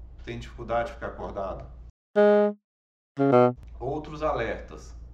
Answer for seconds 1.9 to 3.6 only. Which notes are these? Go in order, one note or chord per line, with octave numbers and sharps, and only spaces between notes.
G#3
C#3
B2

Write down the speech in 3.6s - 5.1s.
Outros alertas